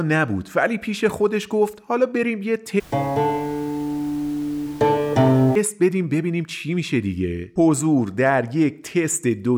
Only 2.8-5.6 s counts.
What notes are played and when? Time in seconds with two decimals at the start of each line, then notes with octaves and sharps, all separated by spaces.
2.92 C#3
3.16 D3
4.81 D3
5.16 C3